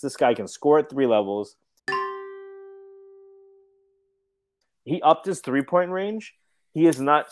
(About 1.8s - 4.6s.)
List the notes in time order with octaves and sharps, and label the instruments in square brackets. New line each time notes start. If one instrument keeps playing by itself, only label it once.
[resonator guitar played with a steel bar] G4 [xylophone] C6 A6